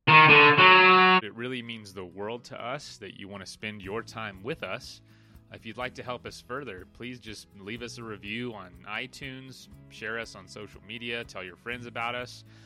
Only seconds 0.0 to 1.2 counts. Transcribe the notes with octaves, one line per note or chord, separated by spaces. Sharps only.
D#3
D3
F#3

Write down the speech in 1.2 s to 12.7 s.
It really means the world to us that you want to spend your time with us. If you'd like to help us further, please just leave us a review on iTunes, share us on social media, tell your friends about us.